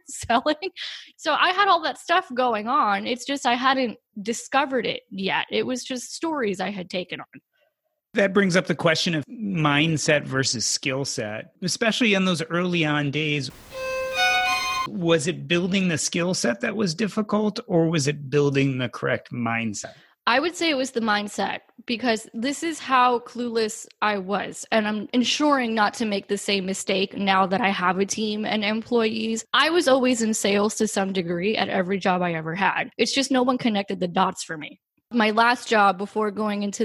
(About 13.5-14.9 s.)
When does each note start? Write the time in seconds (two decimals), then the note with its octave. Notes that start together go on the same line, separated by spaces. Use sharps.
13.71 C5
14.13 F#5 D#6
14.46 C6